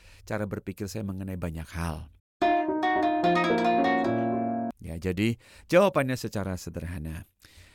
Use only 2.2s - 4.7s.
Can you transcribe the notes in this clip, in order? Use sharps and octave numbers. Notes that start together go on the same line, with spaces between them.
D#4 F4
D#4
F#4
D#4
F4
F3 F4
D#4
E4
A#3
E4
F4
C#4
F#4
A#2 E4
F4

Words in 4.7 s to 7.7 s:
Ya, jadi jawabannya secara sederhana.